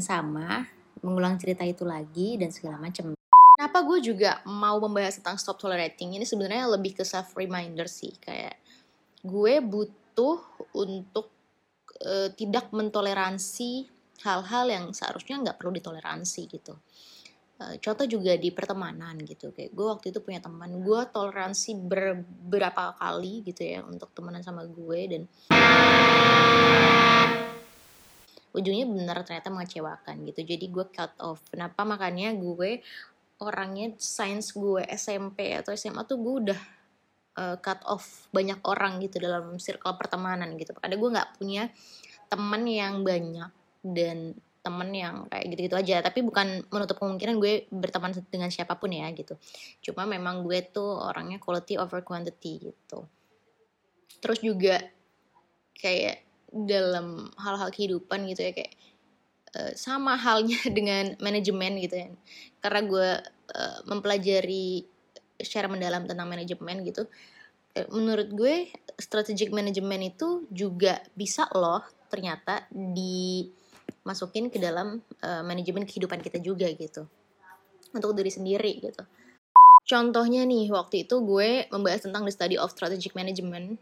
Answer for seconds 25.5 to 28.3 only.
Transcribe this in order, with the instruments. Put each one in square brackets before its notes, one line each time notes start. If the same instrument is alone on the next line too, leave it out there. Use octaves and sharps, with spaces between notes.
[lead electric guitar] E3 A#3